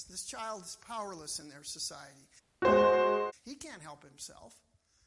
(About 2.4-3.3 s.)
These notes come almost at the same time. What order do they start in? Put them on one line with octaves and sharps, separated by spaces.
F#4 C5 G#3